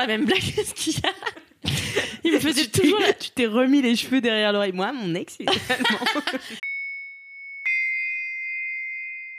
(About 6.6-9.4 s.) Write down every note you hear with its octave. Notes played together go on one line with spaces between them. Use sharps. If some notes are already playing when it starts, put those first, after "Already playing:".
C#7
C7 D#7